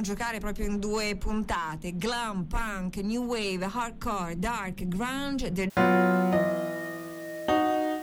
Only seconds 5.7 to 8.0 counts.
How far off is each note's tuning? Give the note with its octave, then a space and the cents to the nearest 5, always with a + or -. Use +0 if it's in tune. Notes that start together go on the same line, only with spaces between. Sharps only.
F#3 +0 B3 +0 F4 +0
E3 +15 D#5 -20
D#4 -10 F#4 +0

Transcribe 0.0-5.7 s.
giocare proprio in due puntate. Glam, punk, new wave, hardcore, dark, grunge, the